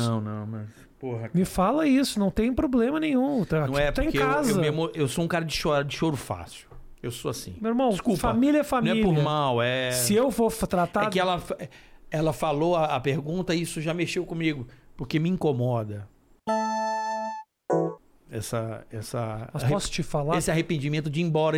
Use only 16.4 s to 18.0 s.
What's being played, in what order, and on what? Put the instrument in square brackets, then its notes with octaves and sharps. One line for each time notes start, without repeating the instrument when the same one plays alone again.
[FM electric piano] A3 E5 [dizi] A5
[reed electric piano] E3 E4 F#4 [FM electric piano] A4 B4 C#5